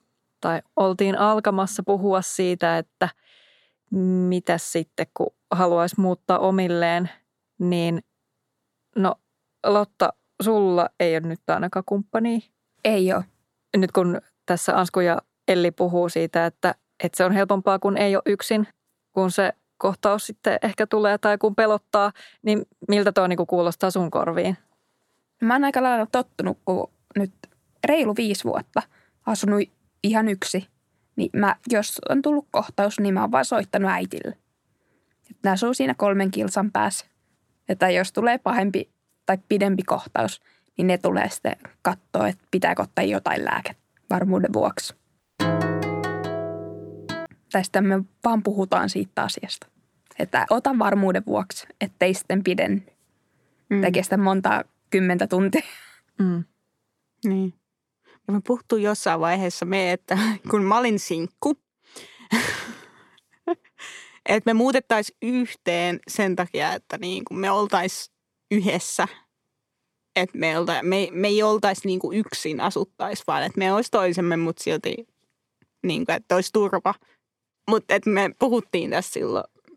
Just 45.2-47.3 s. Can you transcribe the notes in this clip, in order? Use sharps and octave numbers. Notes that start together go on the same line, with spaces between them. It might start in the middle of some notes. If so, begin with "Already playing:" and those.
G#2 E3 E4
F#4
G#4
F#4
E4
E4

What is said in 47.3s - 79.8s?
Tai sitten me vaan puhutaan siitä asiasta. Että ota varmuuden vuoksi, ettei sitten pidenny. Mm. Tai kestä monta kymmentä tuntia. Mm. Niin. Ja me puhuttiin jossain vaiheessa me, että kun mä olin sinkku, että me muutettaisiin yhteen sen takia, että niin kun me oltaisiin yhdessä että me, olta, me, me ei oltaisi niin kuin yksin asuttaisi, vaan että me olisi toisemme, mutta silti niin kuin, että olisi turva. Mutta että me puhuttiin tässä silloin